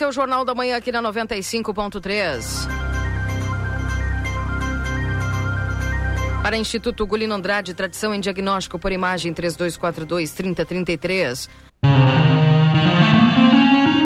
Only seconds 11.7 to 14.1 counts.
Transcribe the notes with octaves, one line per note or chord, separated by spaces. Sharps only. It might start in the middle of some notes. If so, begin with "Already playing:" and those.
C#3
C3
C3
D#3
D#3
F3
A3
A3
A#3
C4
C#4
D#4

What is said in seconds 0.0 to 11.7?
é o Jornal da Manhã aqui na 95.3. Para Instituto Gulino Andrade, tradição em diagnóstico por imagem 3242-3033.